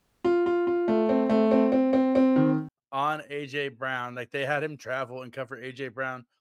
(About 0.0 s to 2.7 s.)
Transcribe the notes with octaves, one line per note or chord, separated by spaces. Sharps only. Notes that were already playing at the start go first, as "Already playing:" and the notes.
F4
F4
F4
A3
C4
A3
C4
C4
C4
C4
D#3